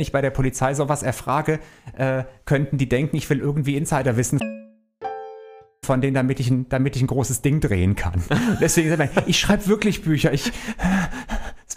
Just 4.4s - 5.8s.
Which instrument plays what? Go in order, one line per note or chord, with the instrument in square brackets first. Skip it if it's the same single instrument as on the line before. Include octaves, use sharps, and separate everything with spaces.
[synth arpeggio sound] A3 C#5 D#7
[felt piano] A4 C5 G5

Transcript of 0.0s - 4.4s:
ich bei der Polizei sowas erfrage, äh, könnten die denken, ich will irgendwie Insiderwissen